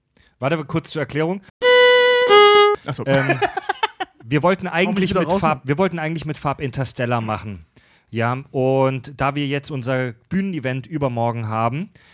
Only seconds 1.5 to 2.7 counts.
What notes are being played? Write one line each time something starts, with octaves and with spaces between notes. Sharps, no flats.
B4
G#4